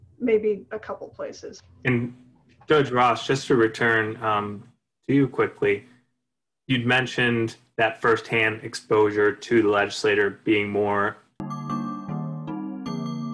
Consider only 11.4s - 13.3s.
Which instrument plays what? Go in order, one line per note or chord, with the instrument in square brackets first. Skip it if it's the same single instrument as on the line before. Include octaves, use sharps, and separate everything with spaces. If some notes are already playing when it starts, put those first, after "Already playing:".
Already playing: [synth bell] D3 G3 A#3 D#4
D6
G3 A#3 D4 D6
D#3 G3 A#3
G3 C4 D#4
D3 F3 A#3 D6
D6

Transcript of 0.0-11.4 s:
maybe a couple places. And Judge Ross, just to return um, to you quickly, you'd mentioned that firsthand exposure to the legislator being more